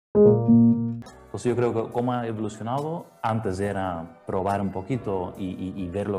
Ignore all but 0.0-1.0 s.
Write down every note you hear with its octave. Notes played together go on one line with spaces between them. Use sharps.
G#3
A#2 A#3
A#2
A#2